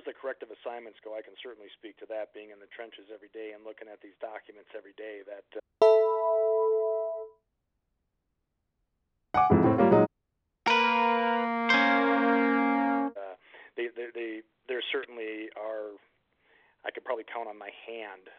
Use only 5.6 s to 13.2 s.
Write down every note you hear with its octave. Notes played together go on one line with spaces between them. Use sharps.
A4 E5 B5
F#5 G#5 D6
F2 G#2 E4
A2 C4
G3 A#3 F4 C#5
A#2 F#3 G#3 D#4
A#3 A#4 B4
C#4 C5